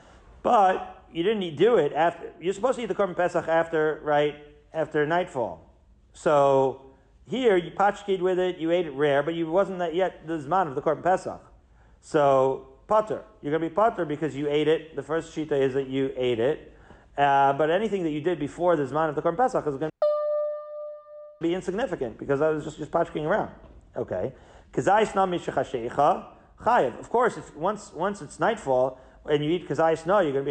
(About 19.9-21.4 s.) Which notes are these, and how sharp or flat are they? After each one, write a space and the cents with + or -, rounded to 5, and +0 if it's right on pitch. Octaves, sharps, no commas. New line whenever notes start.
D5 +30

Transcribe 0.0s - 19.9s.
But you didn't do it after, you're supposed to eat the Korban Pesach after, right, after nightfall. So here, you patchkid with it, you ate it rare, but you wasn't that yet the Zman of the Korban Pesach. So, potter. You're going to be potter because you ate it. The first shita is that you ate it. Uh, but anything that you did before the Zman of the Korban Pesach is going